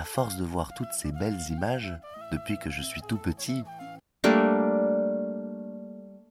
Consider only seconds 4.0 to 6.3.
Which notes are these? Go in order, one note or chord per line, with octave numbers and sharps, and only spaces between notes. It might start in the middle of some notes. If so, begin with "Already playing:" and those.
G3 A3 A#3 D4